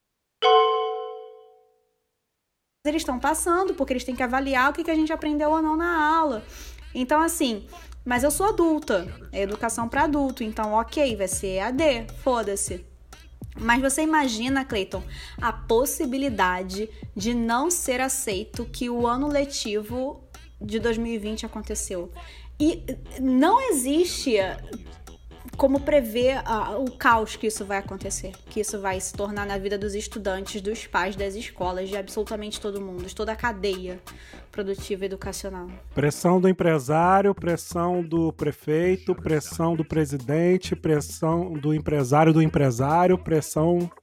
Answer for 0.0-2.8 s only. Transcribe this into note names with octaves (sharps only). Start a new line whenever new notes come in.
A4 B4 F#5 C6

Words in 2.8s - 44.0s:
eles estão passando, porque eles têm que avaliar o que, que a gente aprendeu ou não na aula. Então, assim, mas eu sou adulta, é educação para adulto, então ok, vai ser AD, foda-se. Mas você imagina, Cleiton, a possibilidade de não ser aceito que o ano letivo de 2020 aconteceu. E não existe como prever uh, o caos que isso vai acontecer, que isso vai se tornar na vida dos estudantes, dos pais, das escolas, de absolutamente todo mundo, de toda a cadeia produtiva educacional. Pressão do empresário, pressão do prefeito, pressão do presidente, pressão do empresário do empresário, pressão